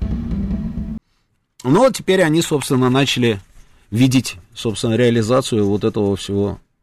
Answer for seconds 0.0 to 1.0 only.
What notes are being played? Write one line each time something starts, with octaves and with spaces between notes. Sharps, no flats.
A3
A#3
G3
A#3
A3
A#3
A3